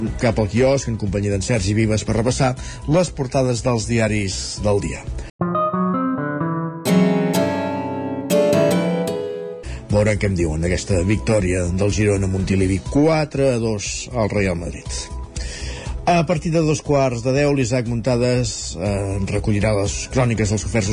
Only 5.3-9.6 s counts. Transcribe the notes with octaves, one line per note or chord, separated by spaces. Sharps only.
F3
D#5
F#3
C4
D3
E3
E3 F#3 G#3 C4 C#4
G2 C3 C#4 E4 A4
A3 D4 F4 G#4 A4
A#2 D#3 G#3 C#4 E4
F3 E4 B4 G5
G#4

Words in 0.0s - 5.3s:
cap al quiosc en companyia d'en Sergi Vives per repassar les portades dels diaris del dia.